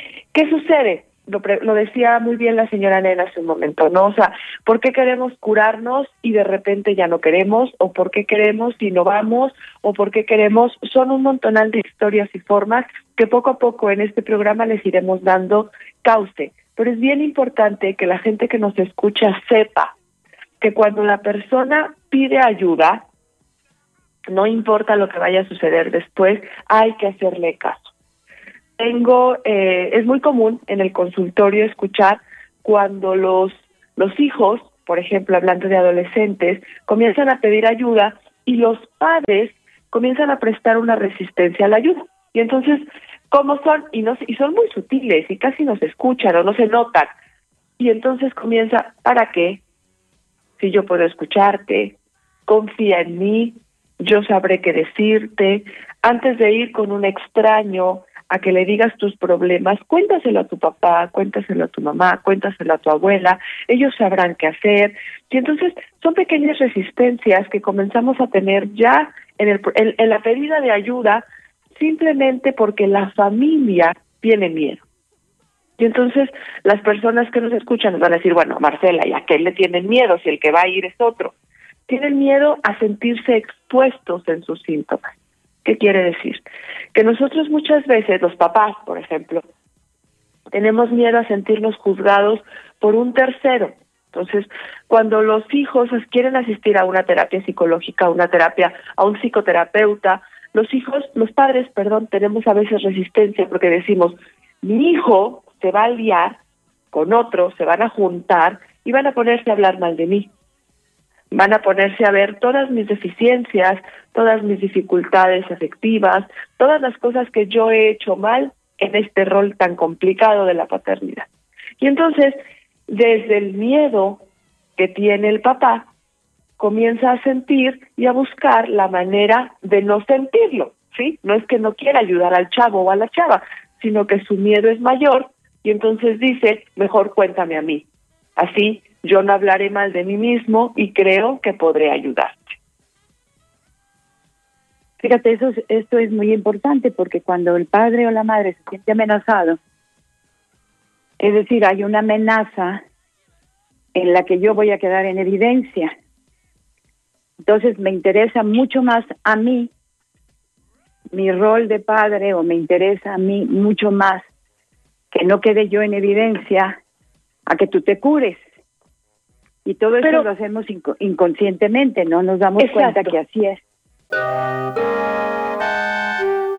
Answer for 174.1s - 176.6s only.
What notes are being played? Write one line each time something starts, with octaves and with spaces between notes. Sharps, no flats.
C3 G4 C5 D#5
G#3 A#3 C#4 A#4 D#5
E5 F#5 A5 G6
G4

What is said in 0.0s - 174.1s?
¿qué sucede? Lo, lo, decía muy bien la señora Nena hace un momento, ¿no? O sea, ¿por qué queremos curarnos y de repente ya no queremos? ¿O por qué queremos y no vamos? ¿O por qué queremos? Son un montonal de historias y formas que poco a poco en este programa les iremos dando cauce. Pero es bien importante que la gente que nos escucha sepa que cuando la persona pide ayuda, no importa lo que vaya a suceder después, hay que hacerle caso. Tengo, eh, es muy común en el consultorio escuchar cuando los, los hijos, por ejemplo, hablando de adolescentes, comienzan a pedir ayuda y los padres comienzan a prestar una resistencia a la ayuda. Y entonces, ¿cómo son? Y, no, y son muy sutiles y casi no se escuchan o no se notan. Y entonces comienza, ¿para qué? Si yo puedo escucharte, confía en mí, yo sabré qué decirte, antes de ir con un extraño a que le digas tus problemas, cuéntaselo a tu papá, cuéntaselo a tu mamá, cuéntaselo a tu abuela, ellos sabrán qué hacer. Y entonces son pequeñas resistencias que comenzamos a tener ya en, el, en, la pedida de ayuda simplemente porque la familia tiene miedo. Y entonces las personas que nos escuchan nos van a decir, bueno, Marcela, ¿y a qué le tienen miedo si el que va a ir es otro? tienen miedo a sentirse expuestos en sus síntomas. ¿Qué quiere decir? Que nosotros muchas veces, los papás, por ejemplo, tenemos miedo a sentirnos juzgados por un tercero. Entonces, cuando los hijos quieren asistir a una terapia psicológica, a una terapia, a un psicoterapeuta, los hijos, los padres, perdón, tenemos a veces resistencia porque decimos, mi hijo se va a liar con otro, se van a juntar y van a ponerse a hablar mal de mí van a ponerse a ver todas mis deficiencias, todas mis dificultades afectivas, todas las cosas que yo he hecho mal en este rol tan complicado de la paternidad. Y entonces, desde el miedo que tiene el papá, comienza a sentir y a buscar la manera de no sentirlo, ¿sí? No es que no quiera ayudar al chavo o a la chava, sino que su miedo es mayor y entonces dice, mejor cuéntame a mí. Así yo no hablaré mal de mí mismo y creo que podré ayudarte. Fíjate, eso, esto es muy importante porque cuando el padre o la madre se siente amenazado, es decir, hay una amenaza en la que yo voy a quedar en evidencia. Entonces me interesa mucho más a mí mi rol de padre o me interesa a mí mucho más que no quede yo en evidencia a que tú te cures. Y todo eso lo hacemos inconscientemente, no nos damos cuenta que así es.